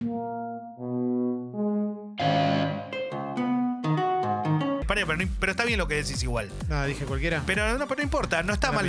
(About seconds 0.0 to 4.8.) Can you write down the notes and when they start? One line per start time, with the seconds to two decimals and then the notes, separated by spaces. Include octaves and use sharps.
0.01 A#3
0.79 B2
1.54 G#3
2.20 G#1 C#4 D#5 F5
2.93 C5
3.12 C#2
3.37 B3
3.84 D#3
3.97 F#4
4.23 G#2
4.45 D#3
4.61 C#4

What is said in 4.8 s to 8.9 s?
España, pero, no- pero está bien lo que decís igual. Nada, dije cualquiera. Pero no, pero no importa, no está Para mal mí.